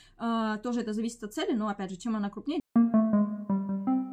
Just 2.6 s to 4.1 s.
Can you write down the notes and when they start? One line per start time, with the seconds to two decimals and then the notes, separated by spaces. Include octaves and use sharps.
2.76 A#3
2.94 A3
3.13 G#3
3.50 G3
3.69 G3
3.87 C4